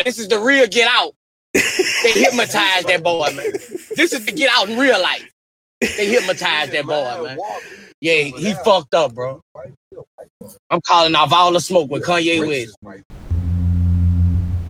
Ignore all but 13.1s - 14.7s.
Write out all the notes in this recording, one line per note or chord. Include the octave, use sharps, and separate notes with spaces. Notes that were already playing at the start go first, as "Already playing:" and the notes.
F2